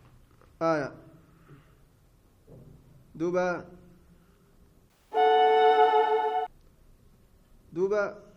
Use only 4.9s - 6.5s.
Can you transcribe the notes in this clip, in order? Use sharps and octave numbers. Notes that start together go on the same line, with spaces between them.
A4 F#5